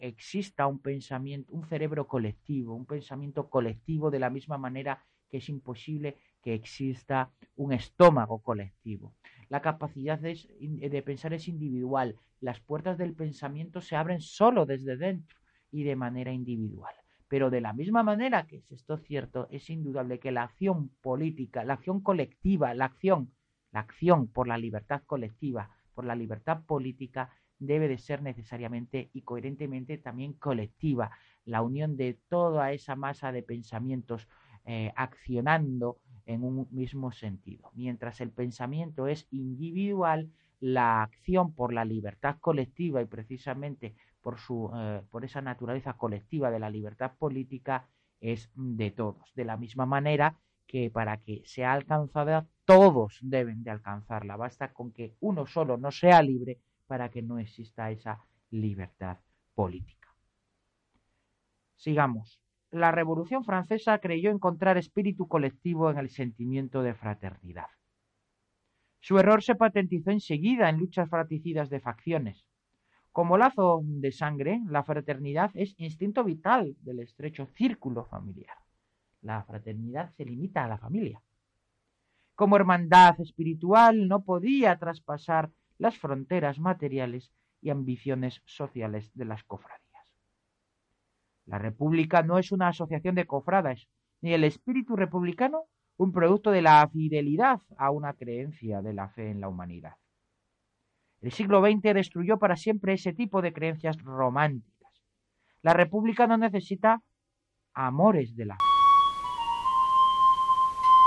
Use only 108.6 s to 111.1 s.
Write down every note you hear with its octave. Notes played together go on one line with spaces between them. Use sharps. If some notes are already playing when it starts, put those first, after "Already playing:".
Already playing: C#6
B5
A#5
B5
C6
C6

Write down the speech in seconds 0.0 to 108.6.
exista un pensamiento, un cerebro colectivo, un pensamiento colectivo de la misma manera que es imposible que exista un estómago colectivo. La capacidad de pensar es individual, las puertas del pensamiento se abren solo desde dentro y de manera individual. Pero de la misma manera que es esto cierto, es indudable que la acción política, la acción colectiva, la acción, la acción por la libertad colectiva, por la libertad política, debe de ser necesariamente y coherentemente también colectiva. La unión de toda esa masa de pensamientos eh, accionando en un mismo sentido. Mientras el pensamiento es individual, la acción por la libertad colectiva y precisamente por, su, eh, por esa naturaleza colectiva de la libertad política es de todos. De la misma manera que para que sea alcanzada, todos deben de alcanzarla. Basta con que uno solo no sea libre para que no exista esa libertad política. Sigamos. La Revolución Francesa creyó encontrar espíritu colectivo en el sentimiento de fraternidad. Su error se patentizó enseguida en luchas fratricidas de facciones. Como lazo de sangre, la fraternidad es instinto vital del estrecho círculo familiar. La fraternidad se limita a la familia. Como hermandad espiritual no podía traspasar las fronteras materiales y ambiciones sociales de las cofradías. La República no es una asociación de cofradas, ni el espíritu republicano un producto de la fidelidad a una creencia de la fe en la humanidad. El siglo XX destruyó para siempre ese tipo de creencias románticas. La República no necesita amores de la